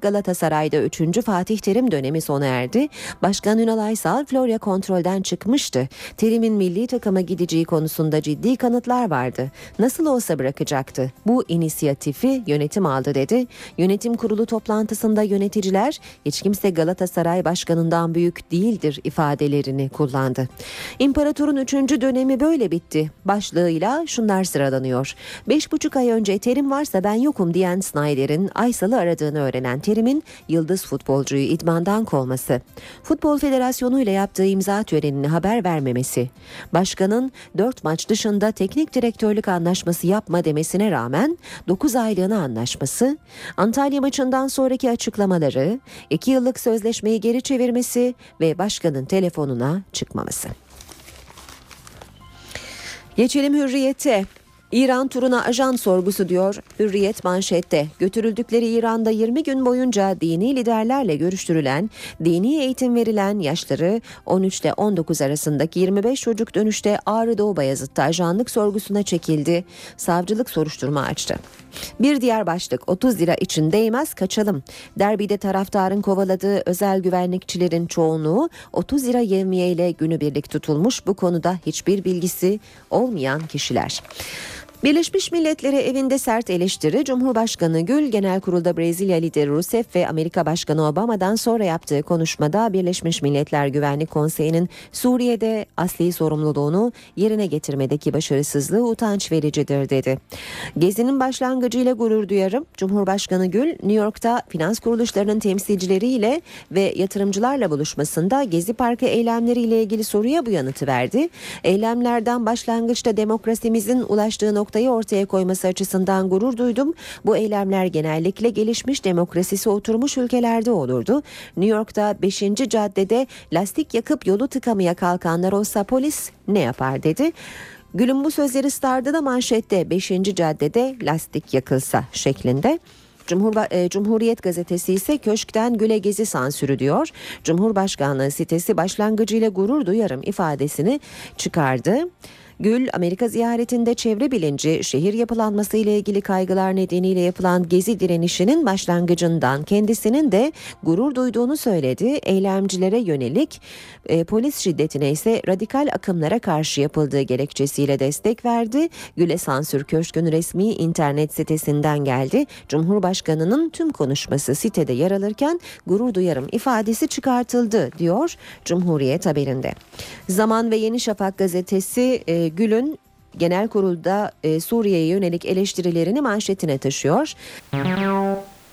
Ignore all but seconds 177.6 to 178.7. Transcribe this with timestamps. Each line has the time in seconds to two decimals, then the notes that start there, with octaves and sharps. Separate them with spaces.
177.73 C#3
177.85 F#3
177.97 G3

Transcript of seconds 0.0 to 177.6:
Galatasaray'da 3. Fatih Terim dönemi sona erdi. Başkan Ünal Aysal Florya kontrolden çıkmıştı. Terim'in milli takıma gideceği konusunda ciddi kanıtlar vardı. Nasıl olsa bırakacaktı. Bu inisiyatifi yönetim aldı dedi. Yönetim kurulu toplantısında yöneticiler hiç kimse Galatasaray başkanından büyük değildir ifadelerini kullandı. İmparatorun 3. dönemi böyle bitti. Başlığıyla şunlar sıralanıyor. 5,5 ay önce Terim varsa ben yokum diyen Snyder'in Aysal'ı aradığını öğrenen Terim'in yıldız futbolcuyu idmandan kovması, Futbol Federasyonu ile yaptığı imza törenini haber vermemesi, başkanın 4 maç dışında teknik direktörlük anlaşması yapma demesine rağmen 9 aylığına anlaşması, Antalya maçından sonraki açıklamaları, 2 yıllık sözleşmeyi geri çevirmesi ve başkanın telefonuna çıkmaması. Geçelim hürriyete. İran turuna ajan sorgusu diyor Hürriyet manşette. Götürüldükleri İran'da 20 gün boyunca dini liderlerle görüştürülen, dini eğitim verilen yaşları 13 ile 19 arasındaki 25 çocuk dönüşte Ağrı Doğu Bayazıt'ta ajanlık sorgusuna çekildi. Savcılık soruşturma açtı. Bir diğer başlık 30 lira için değmez kaçalım. Derbide taraftarın kovaladığı özel güvenlikçilerin çoğunluğu 30 lira yevmiye günübirlik tutulmuş bu konuda hiçbir bilgisi olmayan kişiler. Birleşmiş Milletleri evinde sert eleştiri Cumhurbaşkanı Gül Genel Kurulda Brezilya lideri Rousseff ve Amerika Başkanı Obama'dan sonra yaptığı konuşmada Birleşmiş Milletler Güvenlik Konseyi'nin Suriye'de asli sorumluluğunu yerine getirmedeki başarısızlığı utanç vericidir dedi. Gezinin başlangıcıyla gurur duyarım. Cumhurbaşkanı Gül New York'ta finans kuruluşlarının temsilcileriyle ve yatırımcılarla buluşmasında Gezi Parkı eylemleriyle ilgili soruya bu yanıtı verdi. Eylemlerden başlangıçta demokrasimizin ulaştığı nokta noktayı ortaya koyması açısından gurur duydum. Bu eylemler genellikle gelişmiş demokrasisi oturmuş ülkelerde olurdu. New York'ta 5. caddede lastik yakıp yolu tıkamaya kalkanlar olsa polis ne yapar dedi. Gül'ün bu sözleri Star'da da manşette 5. caddede lastik yakılsa şeklinde. E, Cumhuriyet gazetesi ise köşkten güle gezi sansürü diyor. Cumhurbaşkanlığı sitesi başlangıcıyla gurur duyarım ifadesini çıkardı. Gül, Amerika ziyaretinde çevre bilinci, şehir yapılanması ile ilgili kaygılar nedeniyle yapılan gezi direnişinin başlangıcından kendisinin de gurur duyduğunu söyledi. Eylemcilere yönelik e, polis şiddetine ise radikal akımlara karşı yapıldığı gerekçesiyle destek verdi. Gül'e sansür köşkün resmi internet sitesinden geldi. Cumhurbaşkanının tüm konuşması sitede yer alırken gurur duyarım ifadesi çıkartıldı diyor Cumhuriyet haberinde. Zaman ve Yeni Şafak gazetesi e, Gül'ün genel kurulda e, Suriye'ye yönelik eleştirilerini manşetine taşıyor.